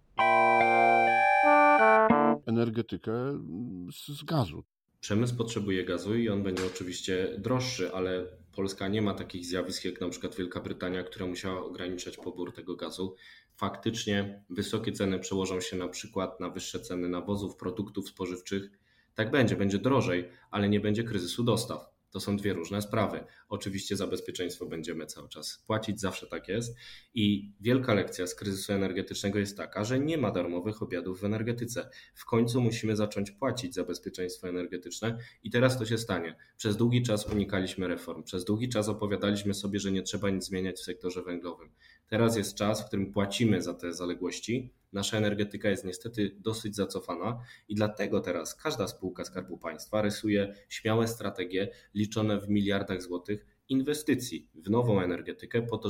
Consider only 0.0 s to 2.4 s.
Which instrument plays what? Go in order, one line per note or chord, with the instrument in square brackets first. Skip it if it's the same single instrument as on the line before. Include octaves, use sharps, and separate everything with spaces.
[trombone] A#2 [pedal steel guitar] E5 B5 C6 [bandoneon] G5
[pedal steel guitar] C5 F5
D5 G#5
[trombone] D4
[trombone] A3 [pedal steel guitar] F#6
[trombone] D3 [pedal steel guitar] A#3 E4